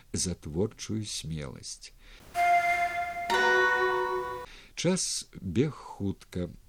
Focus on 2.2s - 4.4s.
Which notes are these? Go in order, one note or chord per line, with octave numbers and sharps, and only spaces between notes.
F5
F#4 B4 A#5